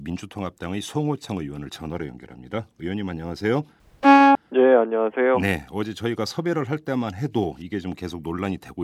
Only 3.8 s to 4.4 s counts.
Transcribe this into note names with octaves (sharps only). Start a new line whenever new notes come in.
C#4